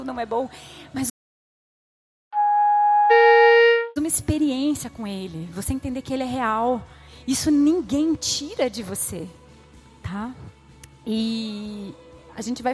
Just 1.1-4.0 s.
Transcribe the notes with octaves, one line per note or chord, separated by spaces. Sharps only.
G#5
A#4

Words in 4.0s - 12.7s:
uma experiência com Ele, você entender que Ele é real, isso ninguém tira de você, tá? E a gente vai